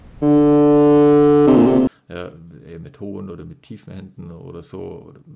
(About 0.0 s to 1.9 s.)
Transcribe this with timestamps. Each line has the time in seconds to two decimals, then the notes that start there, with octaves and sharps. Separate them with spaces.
0.22 D3
1.47 C3
1.57 A#2
1.66 C3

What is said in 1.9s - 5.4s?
ja, mit hohen oder mit tiefen Händen oder so,